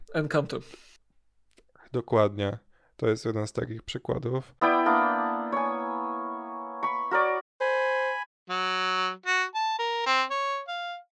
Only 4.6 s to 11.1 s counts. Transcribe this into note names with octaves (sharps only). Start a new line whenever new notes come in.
B3 E4 D5 G5
A#3 B3 D4
C#5 G#5
B5 C#6
F#4 A#4 C#5 D5
C5 G#5 B5
F#3
F#4
A5
A#4
C4
C#5
F5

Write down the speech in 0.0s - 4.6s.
Encanto. Dokładnie. To jest jeden z takich przykładów.